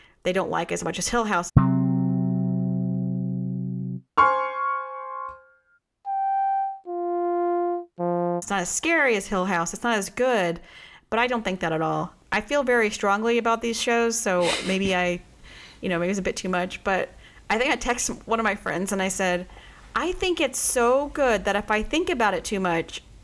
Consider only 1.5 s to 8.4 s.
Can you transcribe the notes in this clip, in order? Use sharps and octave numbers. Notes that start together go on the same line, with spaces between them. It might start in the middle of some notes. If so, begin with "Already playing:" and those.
C3 F#3 C4
C5 G#5 C6 C#6 F6
G5
F4
F3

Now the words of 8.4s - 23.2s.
It's not as scary as Hill House. It's not as good, but I don't think that at all. I feel very strongly about these shows, so maybe I, you know, maybe it's a bit too much, but I think I texted one of my friends and I said, I think it's so good that if I think about it too much,